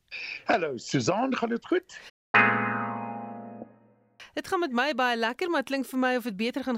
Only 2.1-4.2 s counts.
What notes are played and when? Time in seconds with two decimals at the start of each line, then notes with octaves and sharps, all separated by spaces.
2.34 A#2 G#3 A3 B3 C4 G#4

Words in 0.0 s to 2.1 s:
Hallo Susan, gaan dit goed?